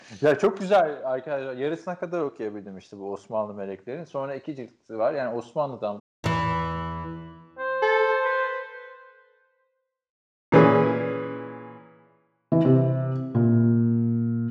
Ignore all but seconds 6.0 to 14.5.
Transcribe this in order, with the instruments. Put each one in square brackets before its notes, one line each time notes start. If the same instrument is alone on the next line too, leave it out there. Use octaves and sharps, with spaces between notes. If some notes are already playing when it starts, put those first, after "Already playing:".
[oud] E2 E3
[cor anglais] C5
[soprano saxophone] A4
B4
[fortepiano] A#2 E3 C#4 G#4
[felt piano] E3
C3
A#2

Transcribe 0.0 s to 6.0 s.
Ya çok güzel arkadaşlar. Yarısına kadar okuyabildim işte bu Osmanlı meleklerin. Sonra iki cilti var. Yani Osmanlı'dan